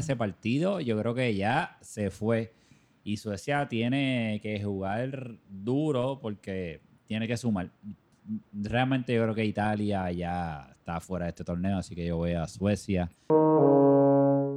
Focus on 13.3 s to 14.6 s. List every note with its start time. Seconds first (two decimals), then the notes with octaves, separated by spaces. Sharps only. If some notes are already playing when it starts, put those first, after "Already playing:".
Already playing: D#3
13.59 C#3